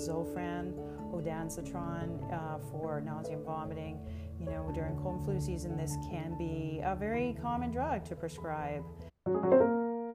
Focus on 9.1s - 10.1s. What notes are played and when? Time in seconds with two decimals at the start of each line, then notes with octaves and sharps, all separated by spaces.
9.26 F#3 F#4
9.34 G#3 G#4
9.43 F#3 F#4
9.52 C4 C5
9.60 A#3 A#4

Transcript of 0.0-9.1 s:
Zofran, ondansetron uh, for nausea and vomiting you know, during cold and flu season, this can be a very common drug to prescribe,